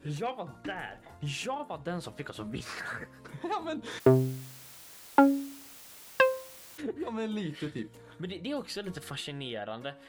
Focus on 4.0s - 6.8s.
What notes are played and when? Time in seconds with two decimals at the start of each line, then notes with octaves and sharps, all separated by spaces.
4.06 C3
5.18 C#4
6.20 C5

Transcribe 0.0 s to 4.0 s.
Jag var där. Jag var den som fick oss att vinna. Ja men,